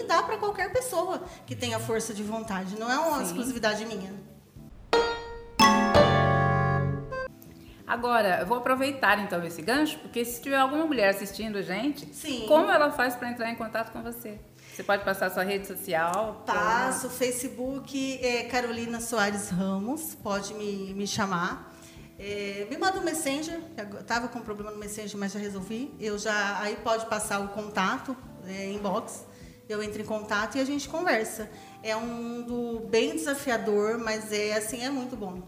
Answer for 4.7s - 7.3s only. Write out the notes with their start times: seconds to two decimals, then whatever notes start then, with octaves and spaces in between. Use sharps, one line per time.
4.93 A#4
5.59 G#3 B3 F4 G4 C#5 A5 C#6 B6
5.95 F#2 C#3 A3 D5
7.11 C5